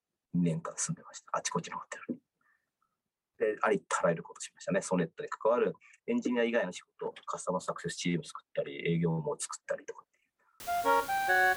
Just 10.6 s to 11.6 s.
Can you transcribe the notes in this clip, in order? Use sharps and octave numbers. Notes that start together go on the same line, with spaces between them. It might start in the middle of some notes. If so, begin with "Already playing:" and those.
F5
C#4 A#4
G5
F#4 C#5 F#5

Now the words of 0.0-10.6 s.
に2年間住んでました。あちこちのホテルに。で、ありとあらゆることしましたね。ソネットに関わるエンジニア以外の仕事、カスタマーサクセスチーム作ったり、営業も作ったりとかっていう、